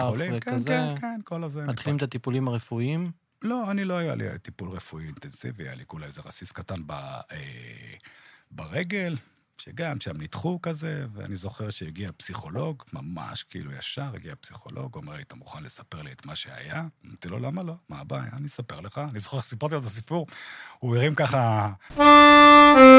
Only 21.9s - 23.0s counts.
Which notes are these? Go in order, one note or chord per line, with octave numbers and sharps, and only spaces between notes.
D4
C4